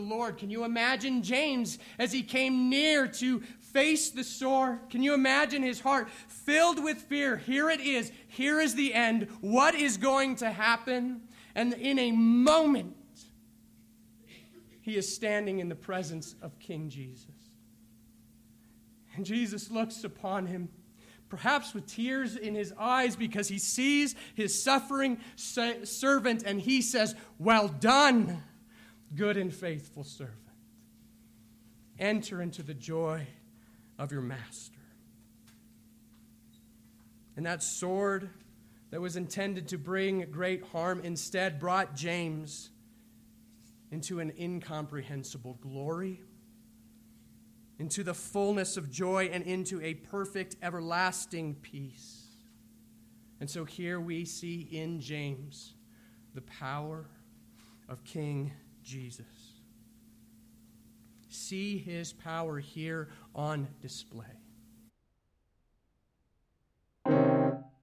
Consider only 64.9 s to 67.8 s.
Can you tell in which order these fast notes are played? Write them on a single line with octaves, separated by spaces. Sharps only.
C4 D#3 C#4 C3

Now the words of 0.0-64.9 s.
Lord. Can you imagine James as he came near to face the sword? Can you imagine his heart filled with fear? Here it is. Here is the end. What is going to happen? And in a moment, he is standing in the presence of King Jesus. And Jesus looks upon him perhaps with tears in his eyes because he sees his suffering servant and he says, Well done, good and faithful servant. Enter into the joy of your master. And that sword that was intended to bring great harm instead brought James into an incomprehensible glory into the fullness of joy and into a perfect, everlasting peace. And so here we see in James the power of King Jesus. See his power here on display.